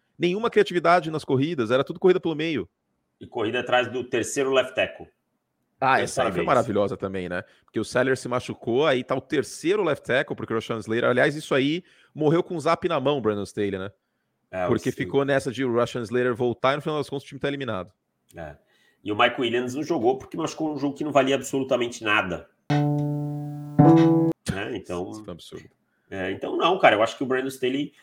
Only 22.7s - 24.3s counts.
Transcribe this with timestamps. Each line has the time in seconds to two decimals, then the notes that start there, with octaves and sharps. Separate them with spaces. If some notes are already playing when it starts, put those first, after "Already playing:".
Already playing: D3
23.79 D3
23.85 E3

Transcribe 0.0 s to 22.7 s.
Nenhuma criatividade nas corridas, era tudo corrida pelo meio. E corrida atrás do terceiro left tackle. Ah, essa aí foi maravilhosa também, né? Porque o Seller se machucou, aí tá o terceiro left tackle, porque o Russian Slater, aliás, isso aí morreu com o zap na mão, Brandon Staley, né? É, porque ficou nessa de o Russian Slater voltar e no final das contas o time tá eliminado. É. E o Mike Williams não jogou porque machucou um jogo que não valia absolutamente nada.